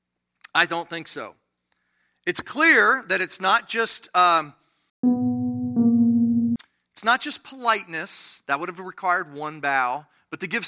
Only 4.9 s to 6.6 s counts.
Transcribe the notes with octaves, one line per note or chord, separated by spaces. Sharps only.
B3
A#3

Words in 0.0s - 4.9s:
I don't think so. It's clear that it's not just um,